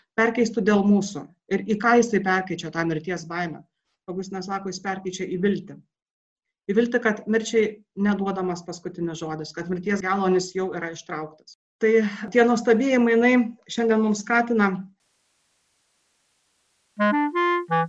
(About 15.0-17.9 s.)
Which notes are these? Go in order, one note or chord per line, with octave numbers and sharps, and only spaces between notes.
G#3
D4
F4
E3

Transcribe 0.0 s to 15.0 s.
perkeistų dėl mūsų. Ir į ką jisai perkeičia tą mirties baimę? Augustinas sako, jis perkeičia į viltį į viltį, kad mirčiai neduodamas paskutinis žodis, kad mirties galonis jau yra ištrauktas. Tai tie nuostabėjai mainai šiandien mums skatina